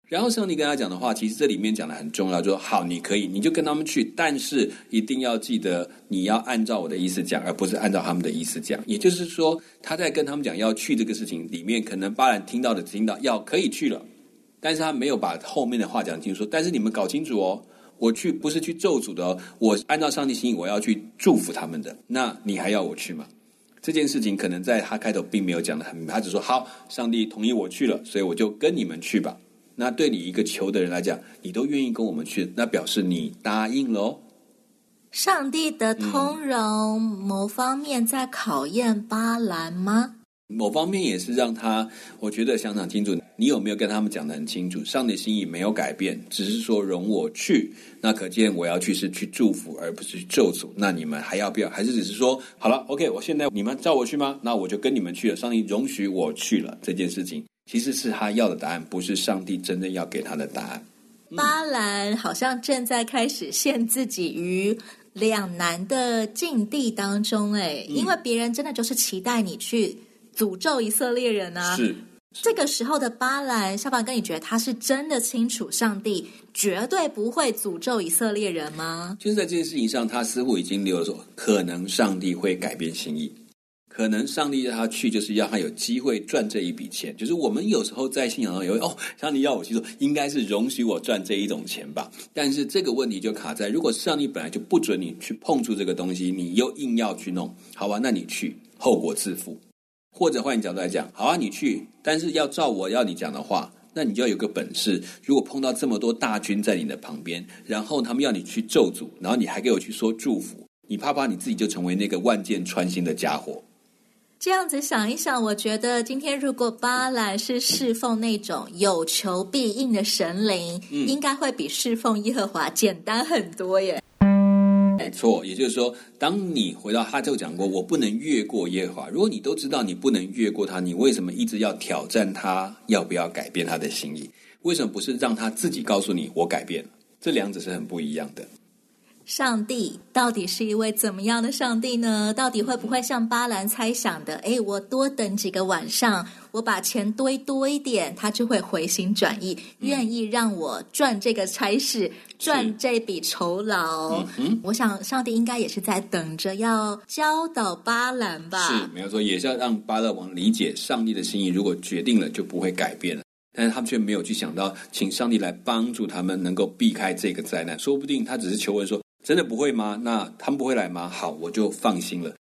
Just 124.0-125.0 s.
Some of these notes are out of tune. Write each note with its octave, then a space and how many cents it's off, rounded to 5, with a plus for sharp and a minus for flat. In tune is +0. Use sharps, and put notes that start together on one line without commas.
G3 +20